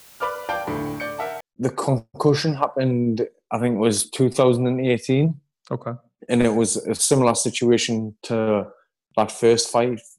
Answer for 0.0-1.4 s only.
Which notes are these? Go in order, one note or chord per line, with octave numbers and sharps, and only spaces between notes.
B4 D5 D6 F6
D5 F5 G5 A5 G6
D2 A2 D3 A3
D5 G6 C#7
A#4 E5 F#5 A5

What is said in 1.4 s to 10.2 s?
the concussion happened, I think, it was 2018. Okay. And it was a similar situation to that first fight